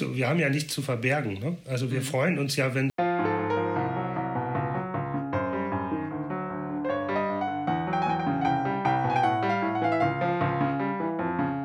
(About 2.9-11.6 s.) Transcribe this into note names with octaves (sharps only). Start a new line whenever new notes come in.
F3 F4
G#2
A4
G#2
A#4
F3
C2
F#3
C2
B2
C#2
F#3
C#2
C#3
F#2 C5
G3
F#2
D#3
D2
F#3
D2
D3
C5
G2 C#5
G3
D#5
G2
F#5
D3
E2 F#5
F#3
G5
G#5
E2 G5
G5
C#3
F#5
C2 G5
G3
C2 G5
B2
G#5
G5
A2 F#5
G3
F5
A2
F#5
E3 F5
E5
C#2 F5
F3
C#2
C#3
G3
E3
F2
C#3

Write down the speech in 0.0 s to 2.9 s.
so, wir haben ja nichts zu verbergen. Ne? Also wir mhm. freuen uns ja, wenn